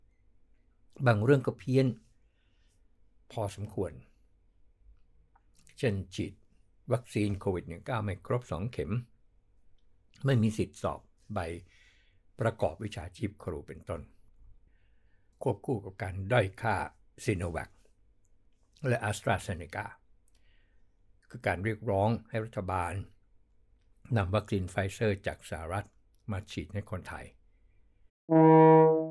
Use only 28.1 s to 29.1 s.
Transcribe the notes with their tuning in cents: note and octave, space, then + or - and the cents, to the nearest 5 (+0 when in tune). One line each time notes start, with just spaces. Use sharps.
D#3 +45